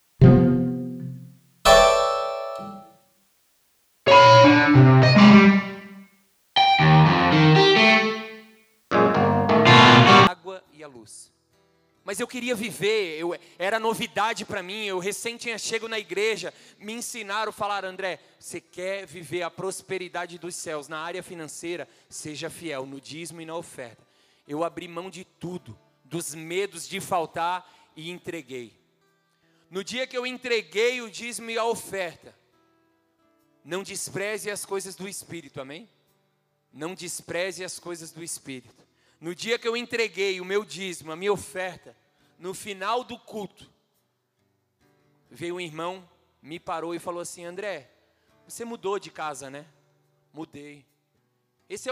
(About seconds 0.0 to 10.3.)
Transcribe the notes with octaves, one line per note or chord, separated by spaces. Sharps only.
C3 F3 B3
A4 B4 C#5 D5 E5 G5
C#5 B5
D3
C3
D#5
G#3 D5
G3
G5
D#2
F2
D#3
G4
A3
F#2 A#2 G#3
G1 A#3
A1 D#3 A3
B2 F4
G3 F#4